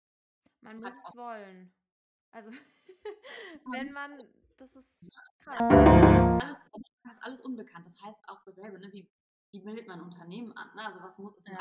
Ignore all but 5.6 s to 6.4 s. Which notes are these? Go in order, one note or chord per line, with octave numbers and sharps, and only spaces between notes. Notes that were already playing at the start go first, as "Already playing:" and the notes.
Already playing: A#3
D2 G2
G#2
F3
G#2
A#3